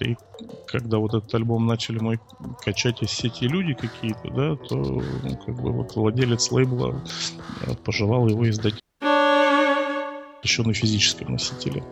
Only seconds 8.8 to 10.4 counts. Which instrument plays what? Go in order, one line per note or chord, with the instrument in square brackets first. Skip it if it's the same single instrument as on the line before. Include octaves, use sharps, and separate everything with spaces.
[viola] D4 C#5